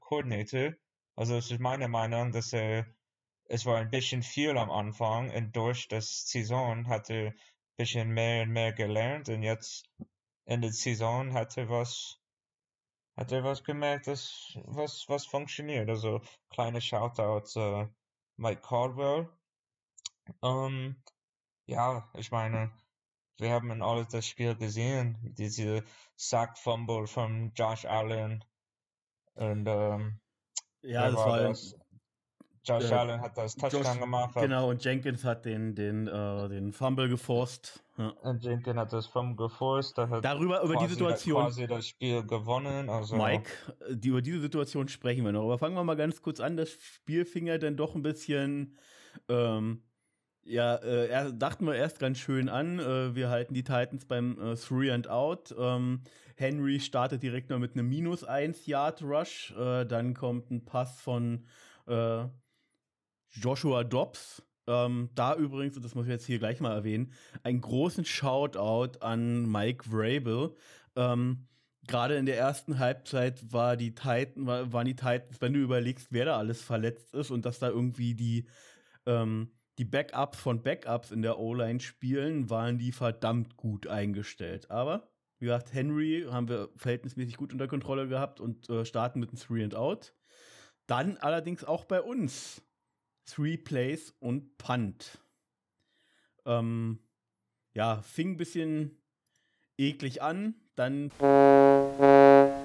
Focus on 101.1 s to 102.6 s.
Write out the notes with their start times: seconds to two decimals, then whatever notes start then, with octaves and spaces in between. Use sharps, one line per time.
101.22 C#3
102.00 C#3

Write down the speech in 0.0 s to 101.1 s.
Coordinator. Also es ist meine Meinung, dass er, es war ein bisschen viel am Anfang und durch das Saison hat er ein bisschen mehr und mehr gelernt und jetzt in der Saison hat er was hat er was gemerkt, dass was, was funktioniert. Also kleine Shoutouts äh, Mike Caldwell. Ähm, ja, ich meine, wir haben in alles das Spiel gesehen, diese Sack Fumble von Josh Allen und ähm, ja, das war das? Josh äh, Allen hat das Touchdown Josh, gemacht. Genau, und Jenkins hat den, den, äh, den Fumble geforst. Ja. Und Jenkins hat das Fumble geforst. Darüber, über die Situation. quasi das Spiel gewonnen. Also. Mike, die, über diese Situation sprechen wir noch. Aber fangen wir mal ganz kurz an. Das Spiel fing ja dann doch ein bisschen, ähm, ja, äh, er, dachten wir erst ganz schön an. Äh, wir halten die Titans beim äh, Three and Out. Ähm, Henry startet direkt noch mit einem minus 1 Yard Rush. Äh, dann kommt ein Pass von äh, Joshua Dobbs. Ähm, da übrigens, und das muss ich jetzt hier gleich mal erwähnen, einen großen Shoutout an Mike Vrabel. Ähm, Gerade in der ersten Halbzeit war die Titan, war, waren die Titans, wenn du überlegst, wer da alles verletzt ist und dass da irgendwie die, ähm, die Backups von Backups in der O-Line spielen, waren die verdammt gut eingestellt. Aber, wie gesagt, Henry haben wir verhältnismäßig gut unter Kontrolle gehabt und äh, starten mit einem Three and Out. Dann allerdings auch bei uns. Three Plays und Punt. Ähm, ja, fing ein bisschen eklig an. Dann